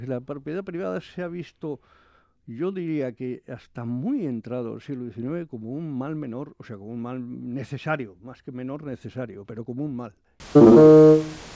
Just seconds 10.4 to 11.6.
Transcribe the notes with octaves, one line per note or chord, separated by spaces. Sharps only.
D3
A#2
A2
A#2
D#3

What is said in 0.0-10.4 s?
La propiedad privada se ha visto, yo diría que hasta muy entrado el siglo XIX, como un mal menor, o sea, como un mal necesario, más que menor necesario, pero como un mal.